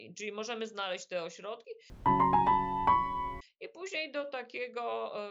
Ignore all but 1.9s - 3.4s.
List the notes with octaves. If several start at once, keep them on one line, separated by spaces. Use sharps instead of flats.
C#3 F#3 A5 B5
A#5 C6
G#5 A#5
A5 B5
B5 C#6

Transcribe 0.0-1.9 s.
czyli możemy znaleźć te ośrodki